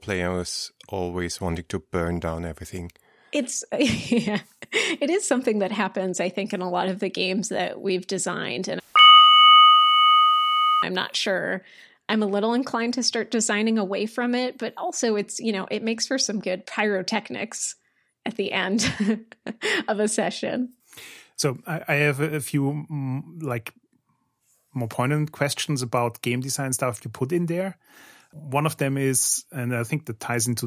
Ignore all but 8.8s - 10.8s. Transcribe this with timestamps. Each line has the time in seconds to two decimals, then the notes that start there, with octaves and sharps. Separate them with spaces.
8.96 D#6 C#7 F#7